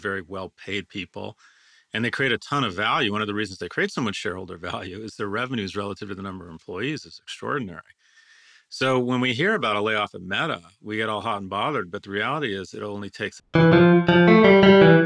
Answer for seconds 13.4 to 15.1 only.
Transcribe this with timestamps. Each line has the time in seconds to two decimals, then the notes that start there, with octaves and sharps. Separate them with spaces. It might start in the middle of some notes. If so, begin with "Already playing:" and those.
13.55 E3
13.73 F3
14.08 F3
14.28 A3
14.44 G3
14.63 G3
14.81 E3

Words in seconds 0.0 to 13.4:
very well paid people and they create a ton of value. One of the reasons they create so much shareholder value is their revenues relative to the number of employees is extraordinary. So when we hear about a layoff at Meta, we get all hot and bothered. But the reality is, it only takes